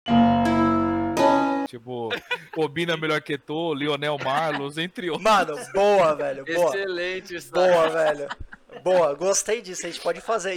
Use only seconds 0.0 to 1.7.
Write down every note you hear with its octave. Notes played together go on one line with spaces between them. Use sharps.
F#1 A#3 F#7
E4
C#4 B4 D#5 A5